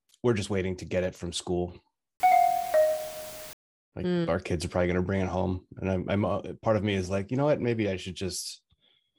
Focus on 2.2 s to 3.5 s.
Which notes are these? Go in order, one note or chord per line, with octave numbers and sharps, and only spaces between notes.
F#5
F5
D#5